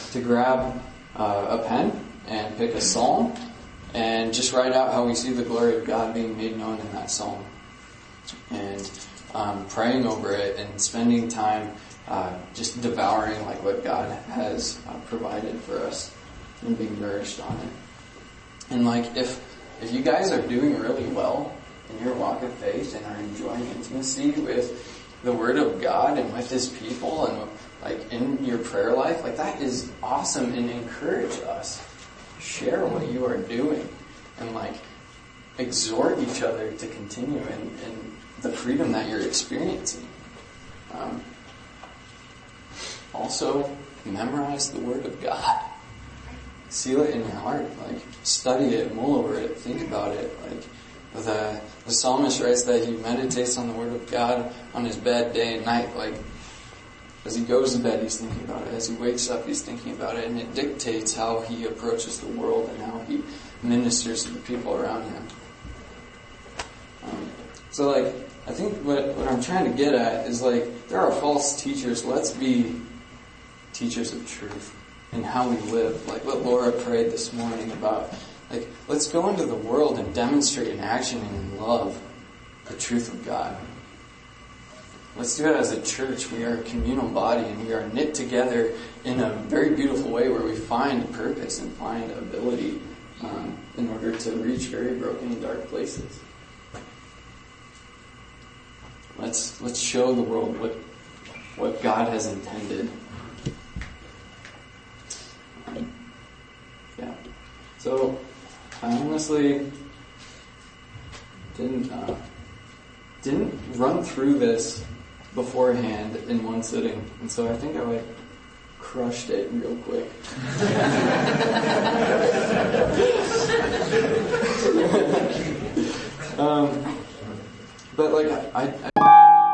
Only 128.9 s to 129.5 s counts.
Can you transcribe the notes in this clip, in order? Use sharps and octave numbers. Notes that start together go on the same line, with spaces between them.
G5 G#5 D6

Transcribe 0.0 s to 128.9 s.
to grab uh, a pen and pick a psalm and just write out how we see the glory of God being made known in that psalm. And um, praying over it and spending time uh, just devouring like what God has uh, provided for us and being nourished on it. And like if if you guys are doing really well in your walk of faith and are enjoying intimacy with the Word of God and with His people and like in your prayer life, like that is awesome and encourage us. Share what you are doing and like exhort each other to continue in, in the freedom that you're experiencing. Um, also, memorize the Word of God. Seal it in your heart. Like, study it, mull over it, think about it. Like, the, the psalmist writes that he meditates on the Word of God on his bed day and night. Like, as he goes to bed, he's thinking about it. As he wakes up, he's thinking about it. And it dictates how he approaches the world and how he ministers to the people around him. Um, so, like, I think what, what I'm trying to get at is like, there are false teachers. Let's be teachers of truth and how we live. Like what Laura prayed this morning about. Like, let's go into the world and demonstrate in action and in love the truth of God. Let's do it as a church. We are a communal body and we are knit together in a very beautiful way where we find purpose and find ability um, in order to reach very broken and dark places. Let's let's show the world what what God has intended. Yeah. So I honestly didn't uh, didn't run through this beforehand in one sitting, and so I think I like crushed it real quick. um, but like, I, I